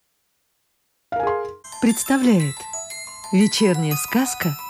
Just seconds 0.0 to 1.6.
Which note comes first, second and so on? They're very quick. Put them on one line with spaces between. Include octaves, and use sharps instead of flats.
F5 A#4 G#5 G#4 C6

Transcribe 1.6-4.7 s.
представляет Вечерняя сказка